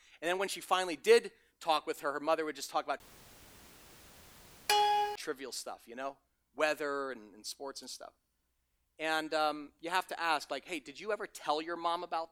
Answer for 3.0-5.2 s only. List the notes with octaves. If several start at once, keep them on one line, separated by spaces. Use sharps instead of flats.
G#4